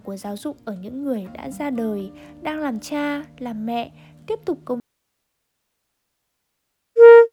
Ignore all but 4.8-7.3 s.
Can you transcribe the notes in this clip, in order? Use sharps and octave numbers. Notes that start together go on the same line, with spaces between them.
A#4